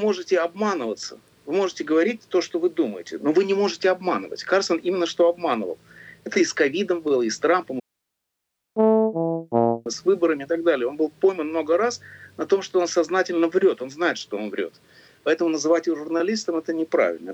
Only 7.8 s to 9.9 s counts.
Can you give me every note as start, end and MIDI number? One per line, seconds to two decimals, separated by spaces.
8.77 9.07 57
9.14 9.39 52
9.53 9.72 46